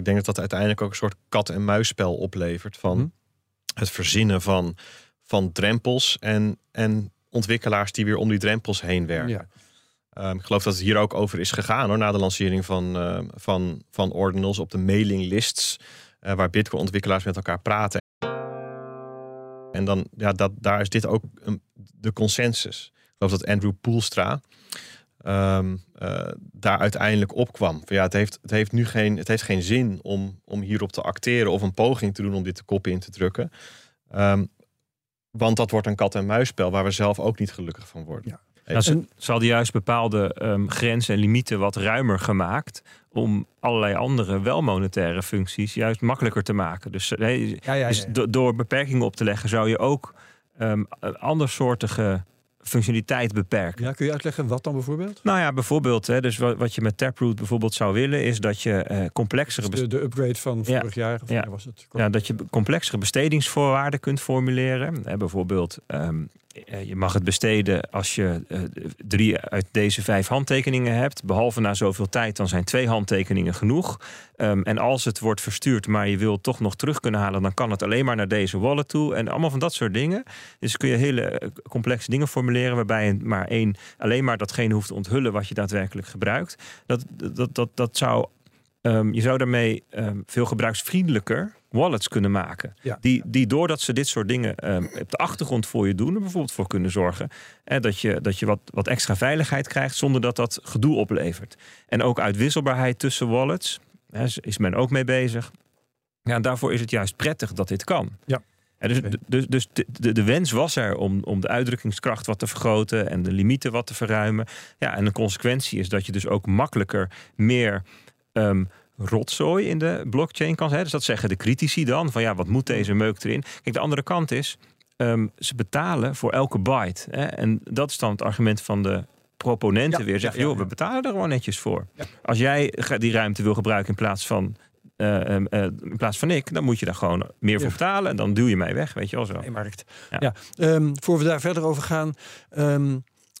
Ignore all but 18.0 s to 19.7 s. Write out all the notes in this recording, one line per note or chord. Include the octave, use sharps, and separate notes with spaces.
C3 A#3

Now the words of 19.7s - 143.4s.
En dan, ja, dat, daar is dit ook een, de consensus. Ik geloof dat Andrew Poelstra ehm, eh, daar uiteindelijk opkwam. Van, ja, het, heeft, het, heeft nu geen, het heeft geen zin om, om hierop te acteren of een poging te doen om dit de kop in te drukken. Want dat wordt een kat-en-muisspel waar we zelf ook niet gelukkig van worden. Ja. Nou, ze, En- ze hadden juist bepaalde ehm, grenzen en limieten wat ruimer gemaakt. Om allerlei andere wel monetaire functies juist makkelijker te maken. Dus, eh, nee, Ja, ja, dus do- door beperkingen op te leggen zou je ook ehm andersoortige functionaliteit beperken. Ja, kun je uitleggen wat dan bijvoorbeeld? Nou ja, bijvoorbeeld, hè, dus wat, wat je met Taproot bijvoorbeeld zou willen, is dat je eh, complexere Dus de, de upgrade van Ja. vorig jaar, of Ja. was het? Ja, dat je complexere bestedingsvoorwaarden kunt formuleren. Hè, bijvoorbeeld, ehm, eh, je mag het besteden als je eh, drie uit deze vijf handtekeningen hebt. Behalve na zoveel tijd, dan zijn twee handtekeningen genoeg. Ehm, en als het wordt verstuurd, maar je wil toch nog terug kunnen halen, dan kan het alleen maar naar deze wallet toe. En allemaal van dat soort dingen. Dus kun je hele eh, complexe dingen formuleren, waarbij je maar één alleen maar datgene hoeft te onthullen wat je daadwerkelijk gebruikt. Dat, dat, dat, dat zou Ehm, je zou daarmee ehm, veel gebruiksvriendelijker wallets kunnen maken. Ja. Die, die doordat ze dit soort dingen ehm, op de achtergrond voor je doen, er bijvoorbeeld voor kunnen zorgen. En dat je, dat je wat, wat extra veiligheid krijgt zonder dat dat gedoe oplevert. En ook uitwisselbaarheid tussen wallets. Hè, is- men ook mee bezig. Ja, en daarvoor is het juist prettig dat dit kan. Ja. En dus, dus, dus de, de, de wens was er om, om de uitdrukkingskracht wat te vergroten en de limieten wat te verruimen. Ja, en de consequentie is dat je dus ook makkelijker meer ehm, rotzooi in de blockchain kan zijn. Dus dat zeggen de critici dan. Van ja, wat moet deze meuk erin? Kijk, de andere kant is, ehm, ze betalen voor elke byte. Hè? En dat is dan het argument van de proponenten Ja, weer. Zeggen, ja, joh, we betalen er gewoon netjes voor. Als jij die ruimte wil gebruiken in plaats van... eh, ehm, eh, in plaats van ik, dan moet je daar gewoon meer voor betalen. En dan duw je mij weg, weet je wel zo. Markt. Ja. Ja. Ehm, voor we daar verder over gaan.